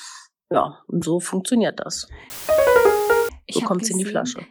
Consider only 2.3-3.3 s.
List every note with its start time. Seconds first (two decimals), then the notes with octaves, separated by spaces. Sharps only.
2.49 D#5
2.58 C#5
2.67 B4
2.76 A#4
2.85 G#4
3.10 A#4